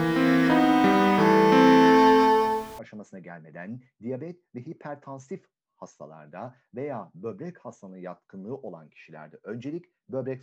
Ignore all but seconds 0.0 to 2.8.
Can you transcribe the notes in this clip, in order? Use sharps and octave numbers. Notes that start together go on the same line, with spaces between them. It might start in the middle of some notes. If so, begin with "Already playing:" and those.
Already playing: E3 A#3
C4
B3 D#4
G3
E3 A3
C4